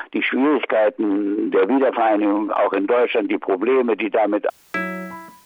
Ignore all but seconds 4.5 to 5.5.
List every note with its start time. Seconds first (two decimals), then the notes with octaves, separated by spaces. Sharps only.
4.74 F#3 E4
5.10 B5